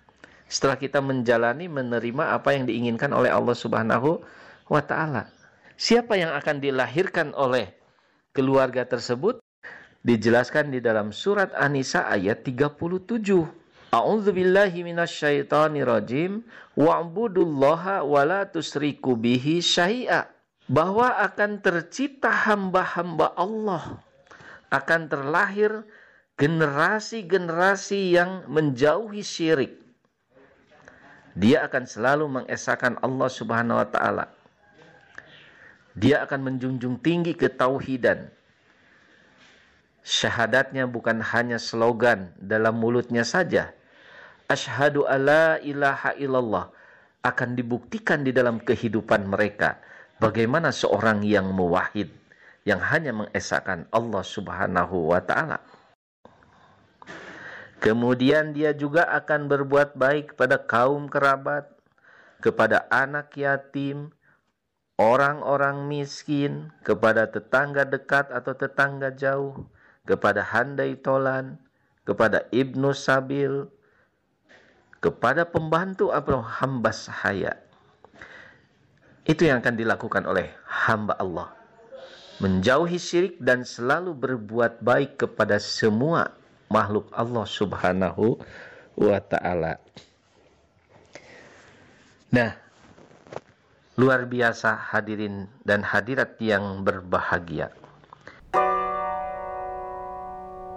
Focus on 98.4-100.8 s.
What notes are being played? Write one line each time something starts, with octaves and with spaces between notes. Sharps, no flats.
F#3 B4 D5